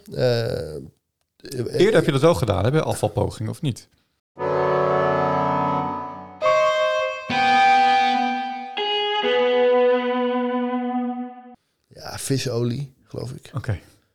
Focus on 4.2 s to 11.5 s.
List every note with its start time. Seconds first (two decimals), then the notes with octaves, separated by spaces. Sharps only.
4.38 F#2 D3 F#3 B3
6.42 C5 D#5 C#6
7.30 B3 G5
8.78 G#4
9.23 B3